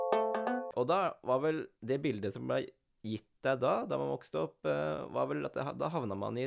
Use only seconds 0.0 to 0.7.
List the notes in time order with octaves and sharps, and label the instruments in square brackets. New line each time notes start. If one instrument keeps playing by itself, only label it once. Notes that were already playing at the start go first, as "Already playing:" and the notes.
Already playing: [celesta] A4 C5 F5 A5 C#6
[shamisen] A3
A3
B3